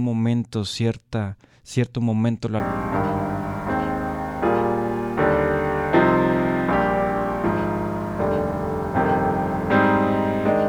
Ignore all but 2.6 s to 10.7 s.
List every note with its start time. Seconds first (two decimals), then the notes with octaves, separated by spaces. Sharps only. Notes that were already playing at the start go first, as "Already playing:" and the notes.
Already playing: A#1 G#2 G3 C4 G4
2.92 G#1 G2 D#3
3.67 D#2 D#3 G#3 C4
4.42 A#2 G3 A#3 F4 G#4
5.17 D#2 D3 G3 D4
5.93 C2 C3 F3 C4 D#4
6.69 A#1 A#2 G3 D4 G4
7.44 G#1 G#2 F3
8.19 F1 D#2 D3 G3
8.94 G1 F2 C3 D#3
9.70 G#2 G3 C4 D#4
10.45 D#3 G#3 D4